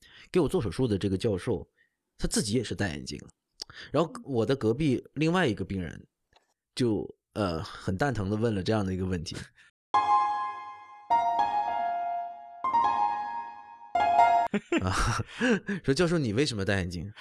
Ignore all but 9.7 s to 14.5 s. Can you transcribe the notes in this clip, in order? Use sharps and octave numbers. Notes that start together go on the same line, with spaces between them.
G#5 C6
F5 A#5
G#5
F5
C6
A#5
G#5
F5
G#5
F5 A#5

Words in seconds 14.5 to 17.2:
啊，说教授你为什么戴眼镜？